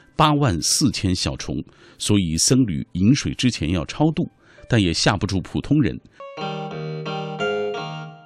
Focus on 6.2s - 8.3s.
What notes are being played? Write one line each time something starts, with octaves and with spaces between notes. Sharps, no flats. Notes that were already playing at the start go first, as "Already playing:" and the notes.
Already playing: C#5
D#3 G3
D#2
D#3 G3
G#2 F5
D#3 A#3